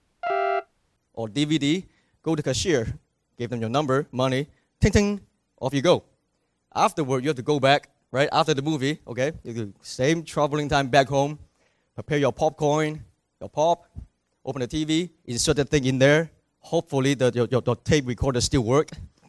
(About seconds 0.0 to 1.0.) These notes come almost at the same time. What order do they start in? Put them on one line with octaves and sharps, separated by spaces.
F5 E5 G4